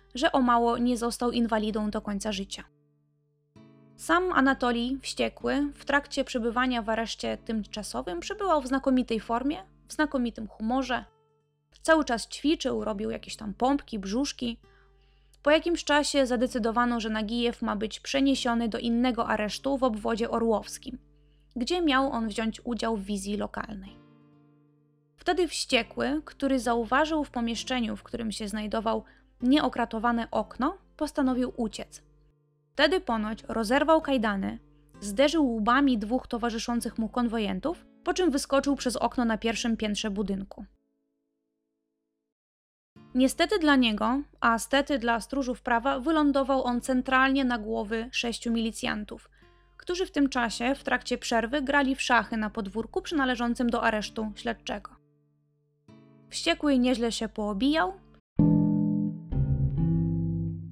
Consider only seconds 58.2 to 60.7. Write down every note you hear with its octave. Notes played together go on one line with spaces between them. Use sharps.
A#2 E3 G#3 D4
D#1 C#2 C3
G1 E3 C4